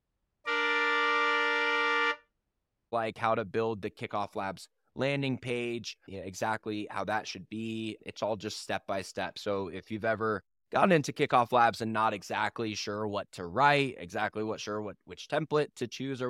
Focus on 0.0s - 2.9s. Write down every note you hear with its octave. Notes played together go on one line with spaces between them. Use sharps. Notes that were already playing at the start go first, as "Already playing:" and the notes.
D4 A#4 D5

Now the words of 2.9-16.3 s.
like, how to build the Kickoff Labs landing page, you know, exactly how that should be. It's all just step by step. So if you've ever gotten into kickoff labs and not exactly sure what to write, exactly what sure what which template to choose or